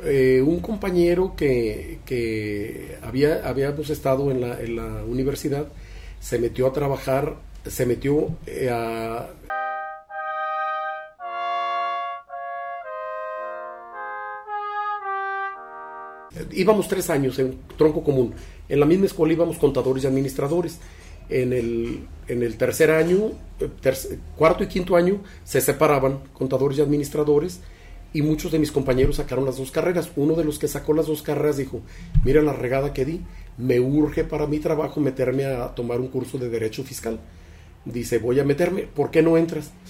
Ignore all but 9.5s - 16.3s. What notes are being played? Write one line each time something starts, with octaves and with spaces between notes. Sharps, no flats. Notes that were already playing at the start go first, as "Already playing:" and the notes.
Already playing: C4 G4 D#5 G5
D#5 G5
A#3 F4 C#5 F5
C#5 F5
C5 D#5
A#3 F4
G#4 C5
G#4
G4
A#3 D#4 G4